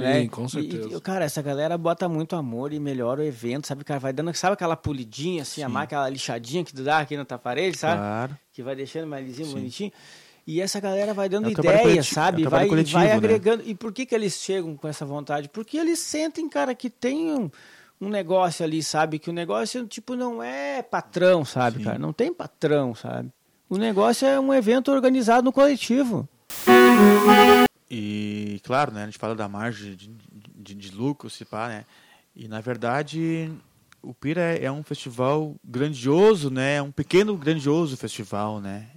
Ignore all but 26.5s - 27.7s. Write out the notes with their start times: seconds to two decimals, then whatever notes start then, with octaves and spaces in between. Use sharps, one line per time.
26.68 B3 F#4
26.97 G#3
27.27 B3 G#4
27.37 G#4
27.48 G#4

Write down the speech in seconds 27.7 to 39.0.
E, claro, né? A gente fala da margem de, de, de lucro, se pá, né? E, na verdade, o Pira é, é um festival grandioso, né? É um pequeno, grandioso festival, né?